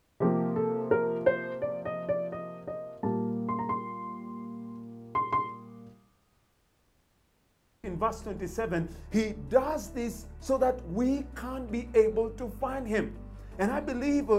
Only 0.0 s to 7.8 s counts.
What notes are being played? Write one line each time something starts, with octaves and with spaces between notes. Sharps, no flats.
C3 F3 A#3 G4
A4
A#4
C5
D5
D#5
D5
D#5
D#5
A#2 G3 A#3 A5
C6
A#5
C6
C6
C6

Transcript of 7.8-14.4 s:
in verse 27, he does this so that we can be able to find him. And I believe